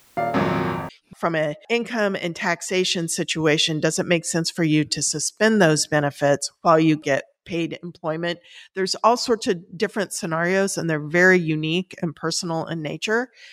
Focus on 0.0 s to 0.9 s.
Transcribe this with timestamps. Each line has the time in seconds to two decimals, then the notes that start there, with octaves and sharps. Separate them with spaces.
0.17 D#1 D5 F5
0.34 G#1 F2 A#2 F#3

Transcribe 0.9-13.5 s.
from an income and taxation situation, does it make sense for you to suspend those benefits while you get paid employment. There's all sorts of different scenarios and they're very unique and personal in nature.